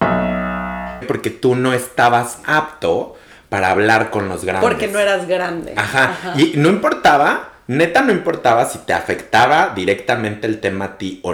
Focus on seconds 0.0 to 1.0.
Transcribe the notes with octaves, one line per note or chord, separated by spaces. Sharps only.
B1 E5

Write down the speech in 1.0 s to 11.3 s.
Porque tú no estabas apto para hablar con los grandes. porque no eras grande. Ajá. Y no importaba, neta no importaba si te afectaba directamente el tema a ti o